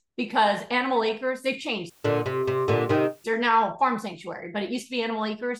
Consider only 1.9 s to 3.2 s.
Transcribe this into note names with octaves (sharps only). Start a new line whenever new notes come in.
A#2 D3
C3
C3
A#2 D3
C3 D#3